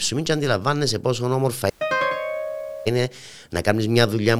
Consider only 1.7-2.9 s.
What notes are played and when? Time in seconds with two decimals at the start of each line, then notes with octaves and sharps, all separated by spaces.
1.81 D#5
1.91 C5
2.01 C#5
2.11 C#5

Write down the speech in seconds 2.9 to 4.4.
είναι να κάνεις μια δουλειά